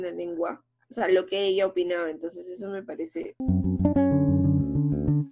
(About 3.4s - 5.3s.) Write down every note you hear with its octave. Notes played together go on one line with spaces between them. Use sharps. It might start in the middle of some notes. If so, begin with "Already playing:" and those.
Already playing: C4
F#2
F#2
F#2
D4
F#2 C#4
D3
F#2
D3
D2
D3
D2
D3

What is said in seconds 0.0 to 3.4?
la lengua, o sea, lo que ella opinaba, entonces eso me parece